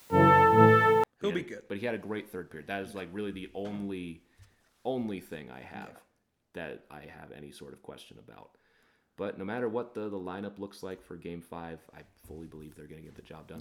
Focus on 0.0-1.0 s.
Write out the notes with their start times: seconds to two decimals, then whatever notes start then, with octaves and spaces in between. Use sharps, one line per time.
0.12 F#2 C#3 E3 A4
0.53 A2 E3 A4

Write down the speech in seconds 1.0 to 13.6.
He'll be good. But he had a great third period. That is like really the only only thing I have that I have any sort of question about. But no matter what the, the lineup looks like for game five, I fully believe they're going to get the job done.